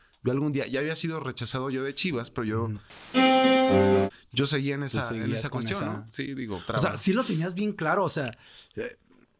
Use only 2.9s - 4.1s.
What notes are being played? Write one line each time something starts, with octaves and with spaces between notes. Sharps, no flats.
C4
G2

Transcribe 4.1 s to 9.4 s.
yo seguía en esa, en esa cuestión, ¿no? Sí, digo, O sea, sí lo tenías bien claro, o sea, eh,